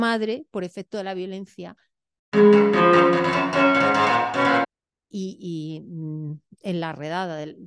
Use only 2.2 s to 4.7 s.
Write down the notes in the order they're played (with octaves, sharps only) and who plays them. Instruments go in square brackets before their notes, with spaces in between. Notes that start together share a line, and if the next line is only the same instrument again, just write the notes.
[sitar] F2 [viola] G#3
[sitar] F#2
[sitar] F2 [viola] F3
[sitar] F#2
F2
F2
F#2
[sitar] F#2 [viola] C#4
[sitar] A#2
G#2
G#2
A#2
[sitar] B2 [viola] C#4
[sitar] A#2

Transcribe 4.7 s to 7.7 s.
y, mm, en la redada,